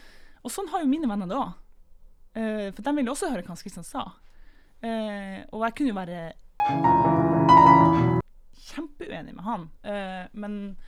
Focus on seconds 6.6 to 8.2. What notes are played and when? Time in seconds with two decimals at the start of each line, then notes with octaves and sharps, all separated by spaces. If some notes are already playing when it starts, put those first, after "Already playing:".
Already playing: G#5
6.69 C#3 E3
6.84 C#2 A#5
7.00 C#3 E3
7.17 C#2
7.33 C#3 E3
7.49 C#2 B5
7.57 A#5
7.65 C#3 E3 B5
7.81 E2
7.97 B2 F#3